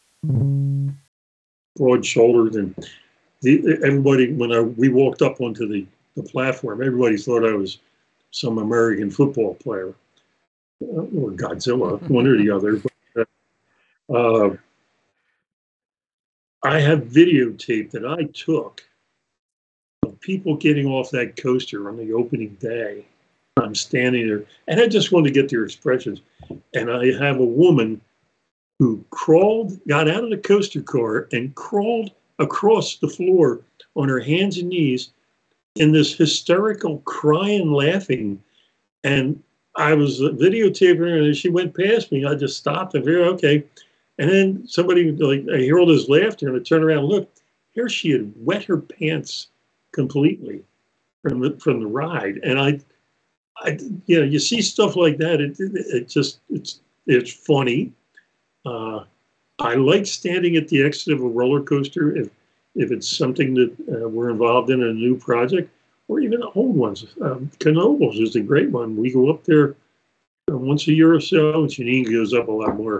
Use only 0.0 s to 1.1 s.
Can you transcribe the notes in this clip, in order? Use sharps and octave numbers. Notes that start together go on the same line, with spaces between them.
D#3
C3
A2
C#3